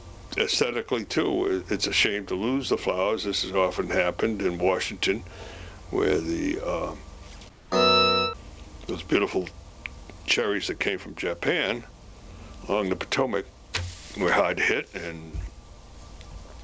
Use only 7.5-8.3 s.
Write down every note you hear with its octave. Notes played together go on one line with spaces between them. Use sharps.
F#2 B3 A#4 E6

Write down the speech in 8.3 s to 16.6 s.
those beautiful cherries that came from Japan along the Potomac were hard hit, and